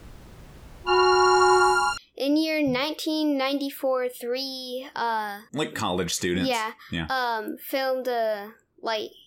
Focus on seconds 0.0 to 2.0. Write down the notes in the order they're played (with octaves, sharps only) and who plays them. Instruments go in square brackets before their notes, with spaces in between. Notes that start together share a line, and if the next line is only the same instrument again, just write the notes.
[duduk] F#4 [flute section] G#5 B5 C#6 [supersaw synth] F6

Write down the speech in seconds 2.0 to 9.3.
in year 1994, three, uh, Like college students. yeah, Yeah. um, filmed a, like,